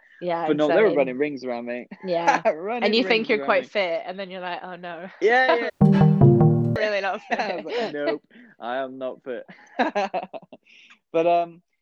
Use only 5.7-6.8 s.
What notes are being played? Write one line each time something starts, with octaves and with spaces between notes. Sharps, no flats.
D#3 G3
D#3
A#2 C#3
D#3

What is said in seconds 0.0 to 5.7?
yeah, phenomenal. They were running rings around me. Yeah. Running And you think you're quite me. fit, and then you're like, oh no. Yeah, I'm yeah.